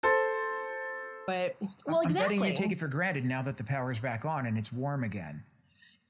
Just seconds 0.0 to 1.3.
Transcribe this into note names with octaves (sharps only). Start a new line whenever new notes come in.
A4 C5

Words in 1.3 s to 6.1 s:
it. Well, I'm exactly. betting you take it for granted now that the power's back on and it's warm again.